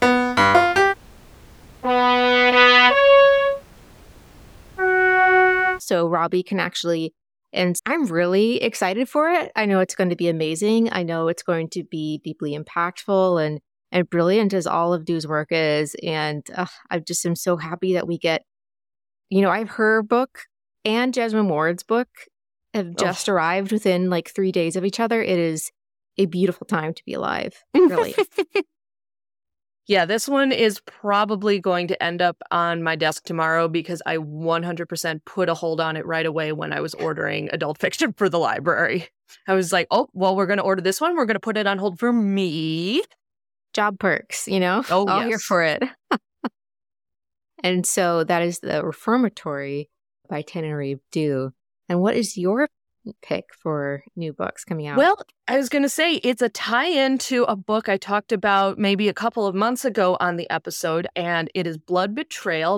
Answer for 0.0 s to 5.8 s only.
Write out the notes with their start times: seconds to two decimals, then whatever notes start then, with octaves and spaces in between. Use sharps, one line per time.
0.02 B3
0.37 G2
0.55 F4
0.76 G4
1.85 B3
2.52 B3
2.91 C#5
4.80 F#4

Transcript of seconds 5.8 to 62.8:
So Robbie can actually, and I'm really excited for it. I know it's going to be amazing. I know it's going to be deeply impactful and and brilliant as all of Due's work is. And uh, I just am so happy that we get, you know, I have her book and Jesmyn Ward's book have just oh. arrived within like three days of each other. It is a beautiful time to be alive. Really. yeah, this one is probably going to end up on my desk tomorrow because I 100% put a hold on it right away when I was ordering adult fiction for the library. I was like, oh, well, we're going to order this one. We're going to put it on hold for me. Job perks, you know? Oh, All yes. here for it. and so that is the Reformatory by Tananarive Due. And what is your pick for new books coming out? Well, I was going to say it's a tie in to a book I talked about maybe a couple of months ago on the episode, and it is Blood Betrayal